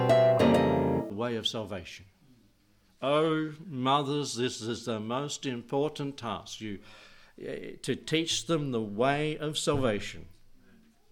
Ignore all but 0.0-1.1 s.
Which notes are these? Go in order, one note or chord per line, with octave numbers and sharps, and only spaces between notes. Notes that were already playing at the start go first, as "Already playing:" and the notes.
Already playing: B2 G3 C4
E5
F2 C#3 E3 G3 A#3 D#5
D#5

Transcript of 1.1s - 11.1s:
way of salvation. Oh, mothers, this is the most important task. You eh, to teach them the way of salvation.